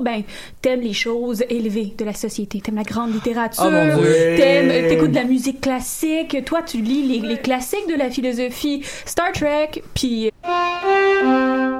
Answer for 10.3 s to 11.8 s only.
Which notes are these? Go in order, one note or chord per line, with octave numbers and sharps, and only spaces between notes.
F4
G4
C4